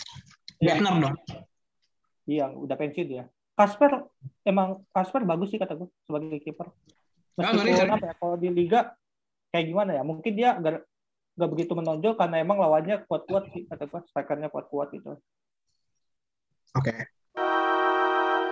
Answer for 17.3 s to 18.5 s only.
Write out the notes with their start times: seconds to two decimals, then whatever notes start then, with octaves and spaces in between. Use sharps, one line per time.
17.37 E4 F#4 A#4 D#5 G5